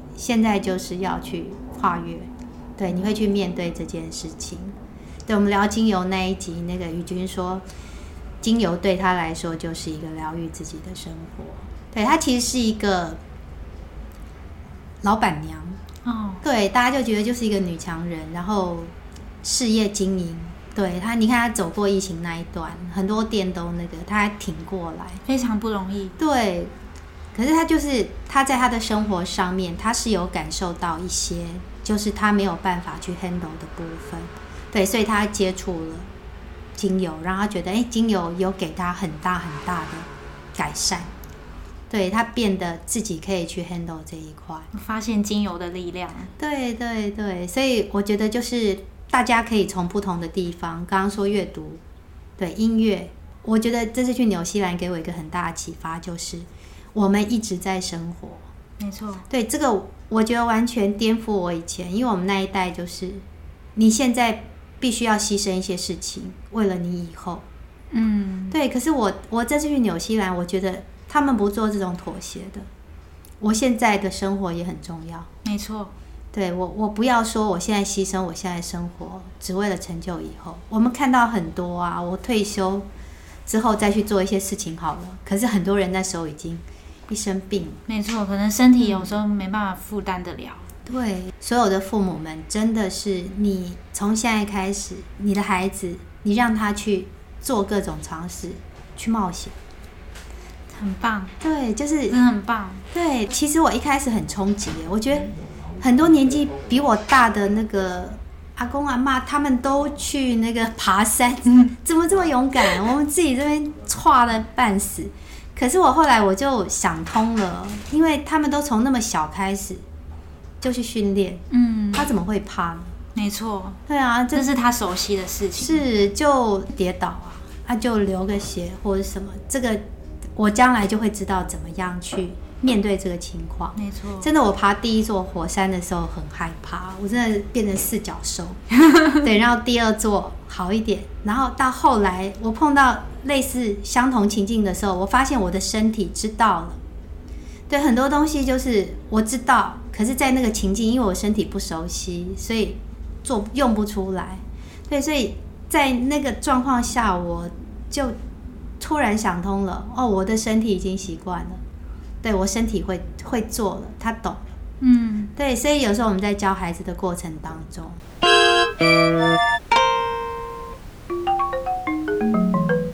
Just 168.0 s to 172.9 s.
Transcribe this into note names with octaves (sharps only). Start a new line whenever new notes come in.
F4 G#4 A#4 C6 E6 G6 G#6
E3 D#5 E5 D6 D7
F5 A#5 D6 A6
A#4 C5
F4
G5
C#6
C5
F#5
D#4
G#4
A3
F#3
E3
B4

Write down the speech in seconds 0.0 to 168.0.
现在就是要去。跨越，对，你会去面对这件事情。对，我们聊精油那一集，那个宇君说，精油对他来说就是一个疗愈自己的生活。对，她其实是一个老板娘哦，对，大家就觉得就是一个女强人，然后事业经营。对她，你看她走过疫情那一段，很多店都那个，她还挺过来，非常不容易。对。可是她就是她在她的生活上面，她是有感受到一些，就是她没有办法去 handle 的部分，对，所以她接触了精油，让她觉得，哎，精油有给她很大很大的改善，对，他变得自己可以去 handle 这一块，发现精油的力量，对对对，所以我觉得就是 大家可以从不同的地方，刚刚说阅读，对，音乐，我觉得这次去纽西兰给我一个很大的启发，就是。我们一直在生活，没错。对，这个，我觉得完全颠覆我以前，因为我们那一代就是，你现在必须要牺牲一些事情，为了你以后。嗯，对。可是我我这次去纽西兰，我觉得他们不做这种妥协的。我现在的生活也很重要，没错。对，我我不要说我现在牺牲我现在生活，只为了成就以后。我们看到很多啊，我退休之后再去做一些事情好了。可是很多人那时候已经。一生病，没错，可能身体有时候没办法负担得了。对，所有的父母们，真的是你从现在开始，你的孩子，你让他去做各种尝试，去冒险，很棒。对，就是真的很棒。对，其实我一开始很冲击，我觉得很多年纪比我大的那个阿公阿妈，他们都去那个爬山，怎么这么勇敢？我们自己这边剉的半死。可是我后来我就想通了，因为他们都从那么小开始就去训练，嗯，他怎么会怕呢？没错，对啊，这是他熟悉的事情。是，就跌倒啊，他就流个血或者什么，这个我将来就会知道怎么样去面对这个情况。没错，真的，我爬第一座火山的时候很害怕，我真的变成四脚兽。对，然后第二座好一点，然后到后来我碰到。类似相同情境的时候，我发现我的身体知道了。对，很多东西就是我知道，可是，在那个情境，因为我身体不熟悉，所以做用不出来。对，所以在那个状况下，我就突然想通了。哦，我的身体已经习惯了。对，我身体会会做了，他懂了。嗯，对，所以有时候我们在教孩子的过程当中，